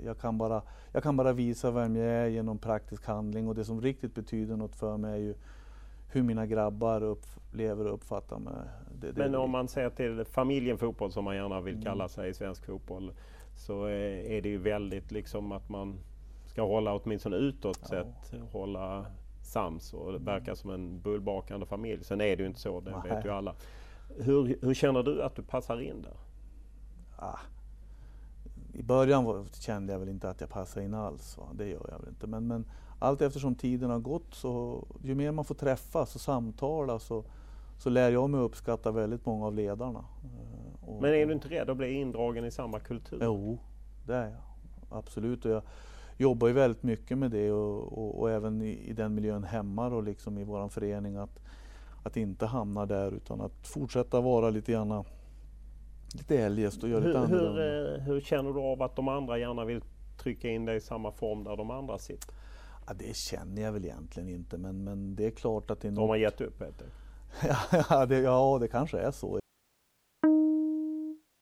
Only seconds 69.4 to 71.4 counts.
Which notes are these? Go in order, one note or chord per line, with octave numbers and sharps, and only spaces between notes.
D#4